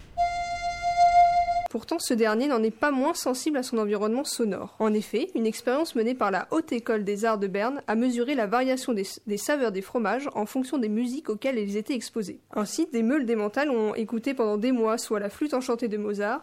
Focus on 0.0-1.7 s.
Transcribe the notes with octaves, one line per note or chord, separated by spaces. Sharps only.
F5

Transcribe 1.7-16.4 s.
Pourtant, ce dernier n'en est pas moins sensible à son environnement sonore. En effet, une expérience menée par la Haute École des Arts de Berne a mesuré la variation des, saveurs des fromages en fonction des musiques auxquelles ils étaient exposés. Ainsi, des meules démentales ont écouté pendant des mois soit la flûte enchantée de Mozart,